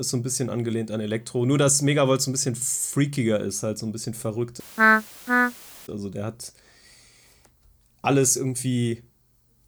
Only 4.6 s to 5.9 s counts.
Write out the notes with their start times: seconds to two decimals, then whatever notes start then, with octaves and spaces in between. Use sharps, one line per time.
4.79 A3
5.29 B3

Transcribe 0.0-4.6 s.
Ist so ein bisschen angelehnt an Elektro. Nur, dass Megavolt so ein bisschen freakiger ist, halt so ein bisschen verrückt.